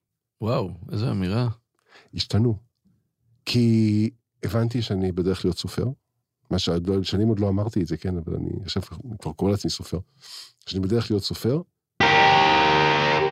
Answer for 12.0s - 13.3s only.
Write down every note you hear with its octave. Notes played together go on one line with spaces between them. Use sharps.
G4 A#4